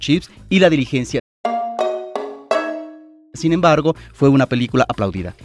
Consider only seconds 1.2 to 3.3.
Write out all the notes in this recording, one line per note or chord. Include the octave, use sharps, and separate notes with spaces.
A#3 F5
F#4 D#5
C#3
D#4 C#5 E5